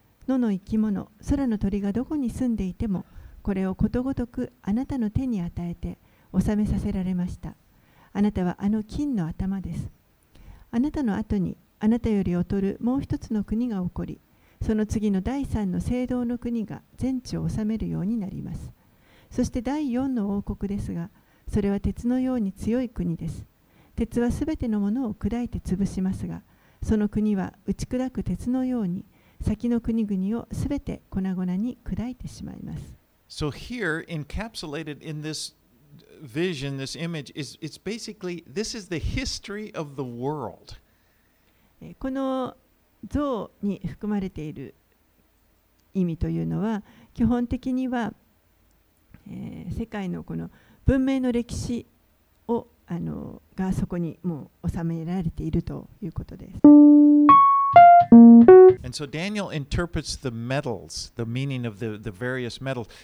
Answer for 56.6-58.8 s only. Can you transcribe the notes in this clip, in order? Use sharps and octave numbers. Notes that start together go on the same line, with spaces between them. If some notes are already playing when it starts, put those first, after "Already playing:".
D4
C#6
F5
A#3
F#4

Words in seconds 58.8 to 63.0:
And so Daniel interprets the metals, the meaning of the, the various metals,